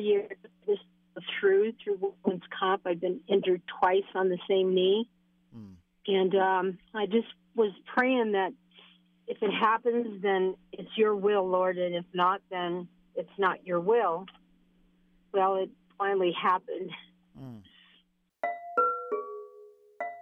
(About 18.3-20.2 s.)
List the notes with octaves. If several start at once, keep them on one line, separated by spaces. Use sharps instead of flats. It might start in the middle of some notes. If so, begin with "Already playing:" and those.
F5
B4
G#4
F5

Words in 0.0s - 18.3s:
years. This through through workmen's comp. I've been injured twice on the same knee, mm. and um, I just was praying that if it happens, then it's your will, Lord, and if not, then it's not your will. Well, it finally happened. Mm.